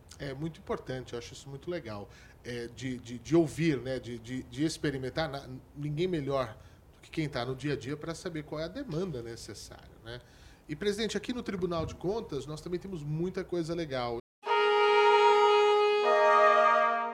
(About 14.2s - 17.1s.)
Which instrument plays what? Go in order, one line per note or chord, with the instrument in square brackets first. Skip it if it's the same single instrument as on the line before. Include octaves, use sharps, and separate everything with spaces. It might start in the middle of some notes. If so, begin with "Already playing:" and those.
[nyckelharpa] G#4 [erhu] A#4
[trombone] A#3 [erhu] D#5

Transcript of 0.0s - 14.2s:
É muito importante, eu acho isso muito legal, é, de, de, de, ouvir, né, de, de, de experimentar. Na, ninguém melhor do que quem está no dia a dia para saber qual é a demanda necessária. Né? E, presidente, aqui no Tribunal de Contas nós também temos muita coisa legal.